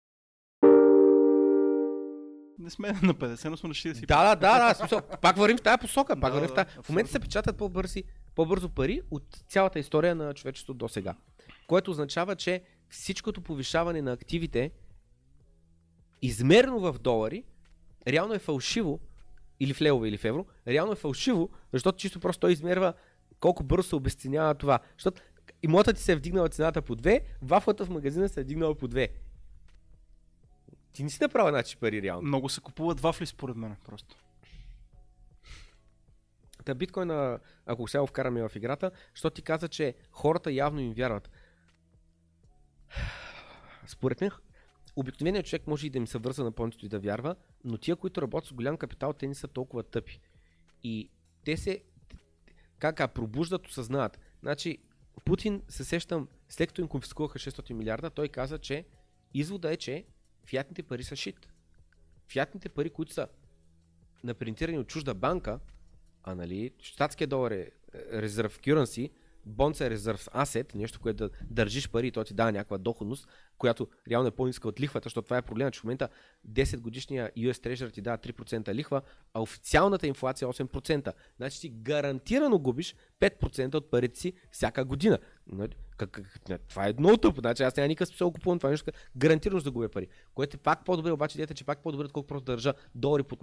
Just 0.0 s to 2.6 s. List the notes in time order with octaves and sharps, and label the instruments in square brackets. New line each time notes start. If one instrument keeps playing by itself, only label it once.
[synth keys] D4 G4 A#4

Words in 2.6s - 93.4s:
Не сме на 50, но сме на 40. Да, да, да, да, смисъл, пак вървим в тази посока, пак Да, вървим в тази. В момента се печатат по-бързи, по-бързо пари от цялата история на човечеството до сега. Което означава, че всичкото повишаване на активите, измерено в долари, реално е фалшиво, или в левове, или в евро, реално е фалшиво, защото чисто просто той измерва колко бързо се обесценява това. Защото имотът ти се е вдигнала цената по 2, вафлата в магазина се е вдигнала по 2. Ти не си направил значи пари реално. Много се купуват вафли според мен просто. Та биткоина, ако сега го вкараме в играта, защото ти каза, че хората явно им вярват. Според мен, обикновеният човек може и да им се върза на пончето и да вярва, но тия, които работят с голям капитал, те не са толкова тъпи. И те се, как а, пробуждат, осъзнават. Значи, Путин, се сещам, след като им конфискуваха 600 милиарда, той каза, че извода е, че фиатните пари са шит. Фиатните пари, които са напринтирани от чужда банка, а нали, щатския долар е резерв currency, бонс е резерв асет, нещо, което да държиш пари и то ти дава някаква доходност, която реално е по-ниска от лихвата, защото това е проблема, че в момента 10 годишния US Treasury ти дава 3% лихва, а официалната инфлация е 8%. Значи ти гарантирано губиш 5% от парите си всяка година. Как, това е много тъпо, значи аз няма никакъв смисъл купувам това нещо, гарантирано ще да губя пари. Което е пак по-добре, обаче идеята е, че пак по-добре, отколкото просто държа долари под